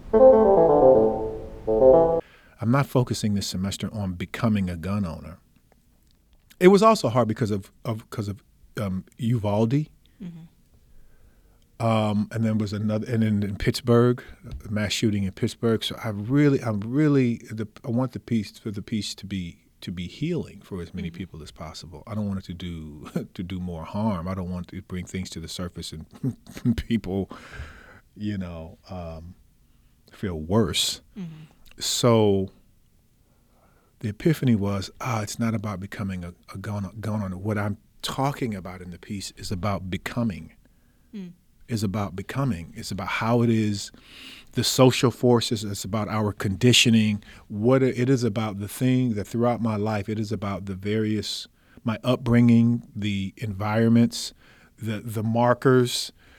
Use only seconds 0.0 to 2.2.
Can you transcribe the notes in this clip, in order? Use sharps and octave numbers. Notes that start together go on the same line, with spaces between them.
A3
C4
A3
G3
E3
D3
C3
A2
A2
C3
E3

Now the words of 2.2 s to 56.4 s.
I'm not focusing this semester on becoming a gun owner. It was also hard because of of because of um, Uvalde. Mm-hmm. Um, and then was another, and then in Pittsburgh, mass shooting in Pittsburgh. So I really, I'm really, the, I want the piece for the piece to be to be healing for as many mm-hmm. people as possible. I don't want it to do to do more harm. I don't want to bring things to the surface and people, you know, um, feel worse. Mm-hmm. So the epiphany was, ah, it's not about becoming a, a gun, gun on. What I'm talking about in the piece is about becoming. Mm. Is about becoming. It's about how it is the social forces. It's about our conditioning. What it is about the thing that throughout my life, it is about the various, my upbringing, the environments, the the markers,